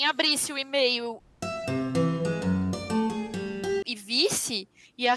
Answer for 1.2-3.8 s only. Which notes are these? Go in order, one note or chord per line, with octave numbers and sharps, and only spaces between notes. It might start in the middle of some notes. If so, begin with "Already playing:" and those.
E5
C3
E3
G#3
F#2
D5
A3
G#4
G3
G4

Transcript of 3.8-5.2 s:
e visse, ia